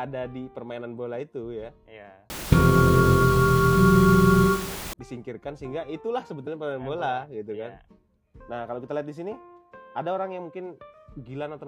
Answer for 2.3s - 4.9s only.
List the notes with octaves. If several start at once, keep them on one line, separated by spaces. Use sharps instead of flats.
E1 F2 C3 E3 G4 C#6 F6
F#3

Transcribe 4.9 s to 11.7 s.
disingkirkan sehingga itulah sebetulnya permainan Main bola gitu kan. Iya. Nah kalau kita lihat di sini ada orang yang mungkin gila nonton